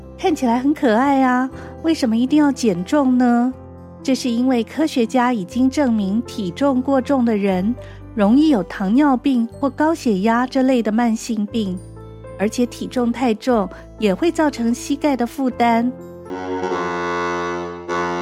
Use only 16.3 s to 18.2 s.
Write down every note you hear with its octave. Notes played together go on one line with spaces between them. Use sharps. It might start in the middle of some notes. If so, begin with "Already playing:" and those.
Already playing: F#2
F#2
F2
F2